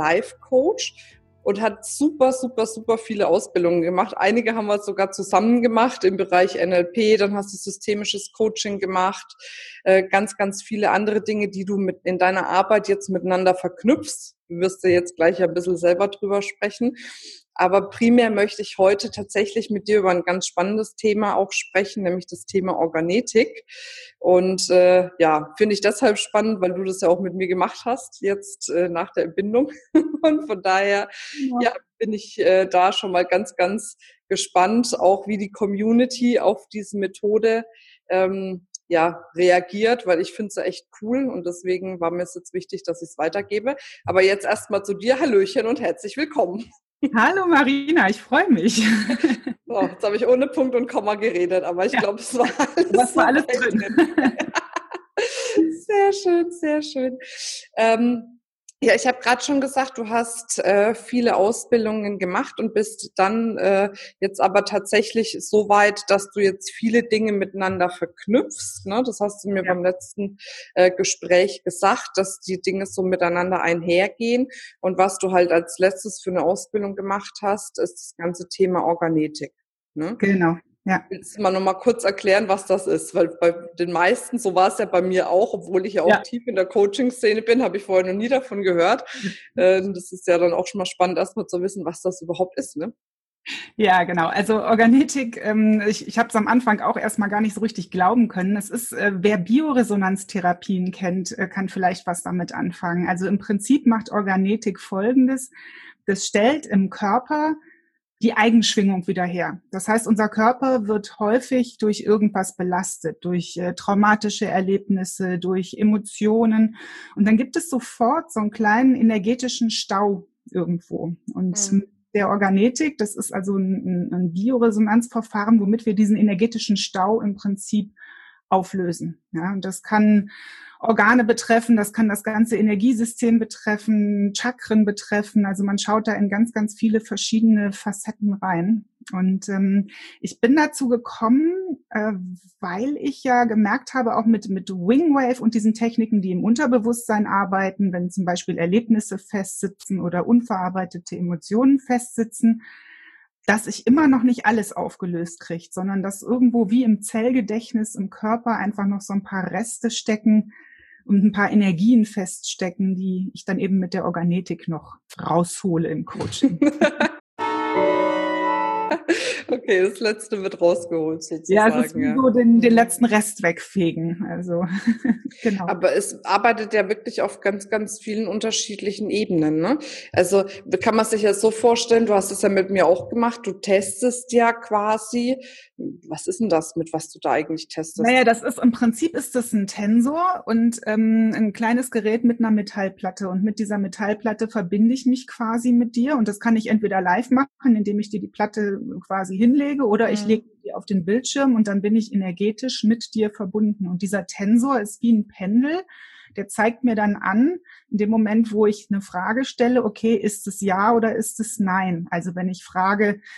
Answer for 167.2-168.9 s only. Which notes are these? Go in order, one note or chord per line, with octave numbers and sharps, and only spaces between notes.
D#4 F#4 A4 A#5
F#3 C#5 D5 B5 C7
A4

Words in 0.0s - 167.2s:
Life-Coach und hat super, super, super viele Ausbildungen gemacht. Einige haben wir sogar zusammen gemacht im Bereich NLP, dann hast du systemisches Coaching gemacht, äh, ganz, ganz viele andere Dinge, die du mit in deiner Arbeit jetzt miteinander verknüpfst. Du wirst du jetzt gleich ein bisschen selber drüber sprechen. Aber primär möchte ich heute tatsächlich mit dir über ein ganz spannendes Thema auch sprechen, nämlich das Thema Organetik. Und äh, ja, finde ich deshalb spannend, weil du das ja auch mit mir gemacht hast, jetzt äh, nach der Entbindung. Und von daher ja. ja bin ich äh, da schon mal ganz, ganz gespannt, auch wie die Community auf diese Methode ähm, ja, reagiert, weil ich finde es echt cool und deswegen war mir es jetzt wichtig, dass ich es weitergebe. Aber jetzt erstmal zu dir, Hallöchen und herzlich willkommen. Hallo Marina, ich freue mich. So, jetzt habe ich ohne Punkt und Komma geredet, aber ich ja. glaube, es war alles, das war alles drin. sehr schön, sehr schön. Ähm, ja, ich habe gerade schon gesagt, du hast äh, viele Ausbildungen gemacht und bist dann äh, jetzt aber tatsächlich so weit, dass du jetzt viele Dinge miteinander verknüpfst. Ne? Das hast du mir ja. beim letzten äh, Gespräch gesagt, dass die Dinge so miteinander einhergehen. Und was du halt als letztes für eine Ausbildung gemacht hast, ist das ganze Thema Organetik. Ne? Genau. Ja. Willst du mal noch mal kurz erklären, was das ist? Weil bei den meisten, so war es ja bei mir auch, obwohl ich ja auch ja. tief in der Coaching-Szene bin, habe ich vorher noch nie davon gehört. Mhm. das ist ja dann auch schon mal spannend, erstmal zu wissen, was das überhaupt ist, ne? Ja, genau. Also Organetik, ähm, ich, ich habe es am Anfang auch erstmal gar nicht so richtig glauben können. Es ist, äh, wer Bioresonanztherapien kennt, äh, kann vielleicht was damit anfangen. Also im Prinzip macht Organetik Folgendes. Das stellt im Körper die Eigenschwingung wieder her. Das heißt, unser Körper wird häufig durch irgendwas belastet, durch äh, traumatische Erlebnisse, durch Emotionen. Und dann gibt es sofort so einen kleinen energetischen Stau irgendwo. Und mhm. der Organetik, das ist also ein, ein Bioresonanzverfahren, womit wir diesen energetischen Stau im Prinzip auflösen. Ja, und das kann Organe betreffen, das kann das ganze Energiesystem betreffen, Chakren betreffen. Also man schaut da in ganz, ganz viele verschiedene Facetten rein. Und ähm, ich bin dazu gekommen, äh, weil ich ja gemerkt habe, auch mit, mit Wingwave und diesen Techniken, die im Unterbewusstsein arbeiten, wenn zum Beispiel Erlebnisse festsitzen oder unverarbeitete Emotionen festsitzen, dass ich immer noch nicht alles aufgelöst kriege, sondern dass irgendwo wie im Zellgedächtnis im Körper einfach noch so ein paar Reste stecken, und ein paar Energien feststecken, die ich dann eben mit der Organetik noch raushole im Coaching.